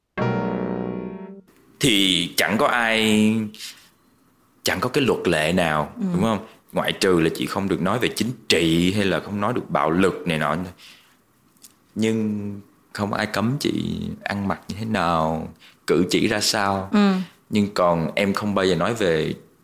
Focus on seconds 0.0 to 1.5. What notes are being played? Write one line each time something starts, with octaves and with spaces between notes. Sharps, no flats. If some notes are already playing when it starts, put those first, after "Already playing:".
B1 B2 F#3 G3 A3 A#4